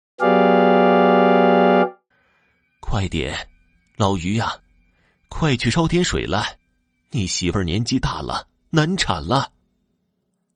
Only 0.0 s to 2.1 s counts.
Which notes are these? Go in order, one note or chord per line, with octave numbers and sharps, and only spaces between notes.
F#3 B3 G4 G#4 D5 F5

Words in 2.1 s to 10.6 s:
快点，老于呀，快去烧点水来，你媳妇儿年纪大了，难产了。